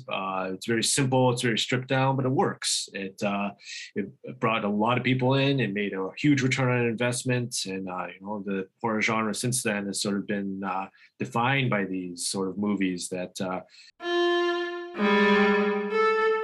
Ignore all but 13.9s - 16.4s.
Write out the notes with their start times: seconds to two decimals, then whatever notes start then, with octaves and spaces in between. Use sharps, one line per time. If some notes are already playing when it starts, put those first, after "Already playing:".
14.02 F4
14.96 G3 G#3
15.91 A4